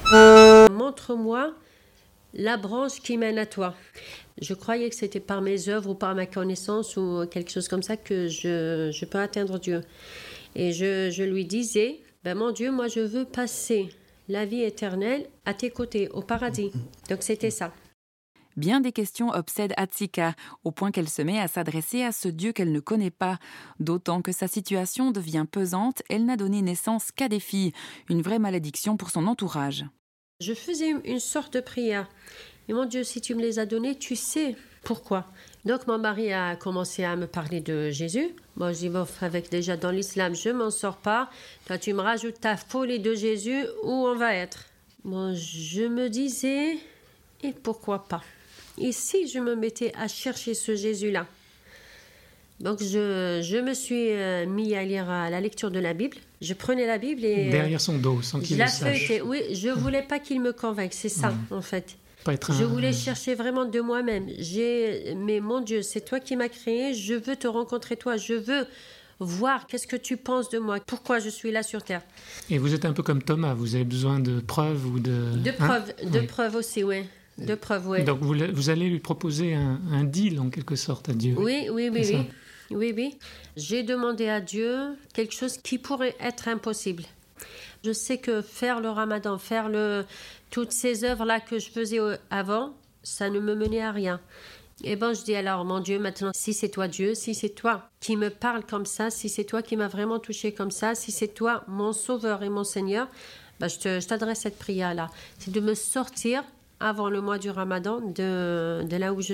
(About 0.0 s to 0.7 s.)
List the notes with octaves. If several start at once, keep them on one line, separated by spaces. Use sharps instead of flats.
E6
A3 F#6
E6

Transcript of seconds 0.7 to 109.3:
montre-moi la branche qui mène à toi. Je croyais que c'était par mes œuvres ou par ma connaissance ou quelque chose comme ça que je, je peux atteindre Dieu. Et je, je lui disais, ben mon Dieu, moi je veux passer la vie éternelle à tes côtés, au paradis. Donc c'était ça. Bien des questions obsèdent Atsika, au point qu'elle se met à s'adresser à ce Dieu qu'elle ne connaît pas. D'autant que sa situation devient pesante, elle n'a donné naissance qu'à des filles, une vraie malédiction pour son entourage. Je faisais une sorte de prière. Et mon Dieu, si tu me les as donnés, tu sais pourquoi. Donc mon mari a commencé à me parler de Jésus. Moi, je dis, avec déjà dans l'islam, je m'en sors pas. Toi, tu me rajoutes ta folie de Jésus, où on va être? Bon, je me disais, et pourquoi pas? Et si je me mettais à chercher ce Jésus-là donc je, je me suis euh, mis à lire à la lecture de la Bible. Je prenais la Bible et... euh, Derrière son dos, sans je qu'il la le sache. feuilletais. Oui, je voulais pas qu'il me convainque, c'est ça en fait. Pas être Je un- voulais chercher vraiment de moi-même. J'ai, mais mon Dieu, c'est toi qui m'as créé. Je veux te rencontrer toi. Je veux voir qu'est-ce que tu penses de moi. Pourquoi je suis là sur terre. Et vous êtes un peu comme Thomas, vous avez besoin de preuves ou de... De Hein? preuves, de Oui. preuves aussi, ouais. De preuves, ouais. Donc vous, vous allez lui proposer un, un deal en quelque sorte à Dieu. Oui, oui, oui, oui. Oui, oui. J'ai demandé à Dieu quelque chose qui pourrait être impossible. Je sais que faire le ramadan, faire le, toutes ces œuvres-là que je faisais avant, ça ne me menait à rien. Et ben, je dis alors, mon Dieu, maintenant, si c'est toi Dieu, si c'est toi qui me parle comme ça, si c'est toi qui m'as vraiment touché comme ça, si c'est toi mon sauveur et mon Seigneur, ben, je t'adresse cette prière-là. C'est de me sortir avant le mois du ramadan de, de là où je